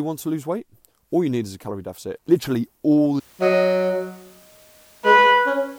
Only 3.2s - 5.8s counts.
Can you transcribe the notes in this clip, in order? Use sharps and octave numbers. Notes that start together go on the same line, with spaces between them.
F#3 D#5
G#3 B4
C#4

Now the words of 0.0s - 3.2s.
want to lose weight, all you need is a calorie deficit. Literally, all